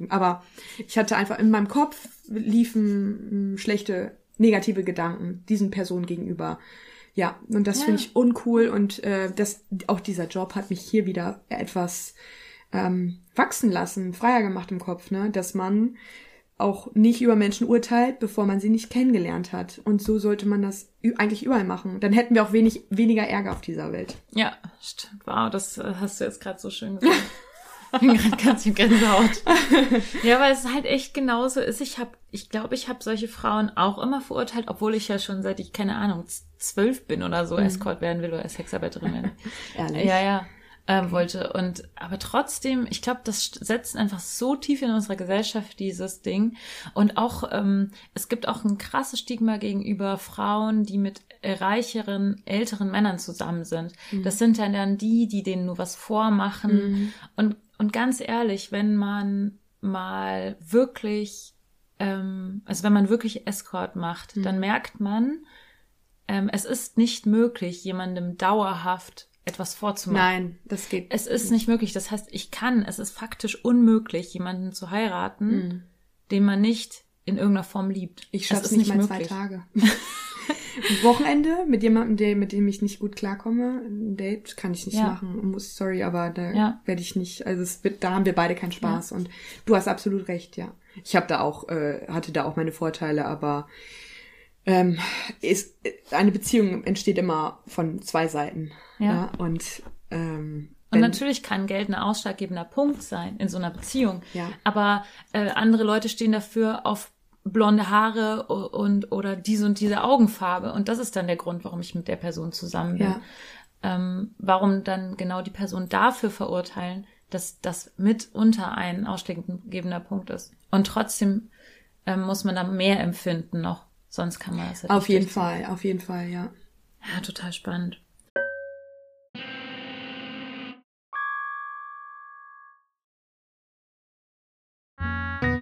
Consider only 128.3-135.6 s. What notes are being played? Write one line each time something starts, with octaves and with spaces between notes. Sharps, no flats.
C#5
B3 C4
C#6 D6 G#6
F2 A#3 C#4
E2 A#2 D3 B3 A#6